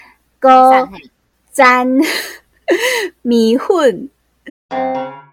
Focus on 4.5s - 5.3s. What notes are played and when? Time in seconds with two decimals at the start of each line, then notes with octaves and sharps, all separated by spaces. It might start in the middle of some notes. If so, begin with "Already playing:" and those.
4.71 F#2 C4
4.95 C#3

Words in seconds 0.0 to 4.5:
个沾米粉，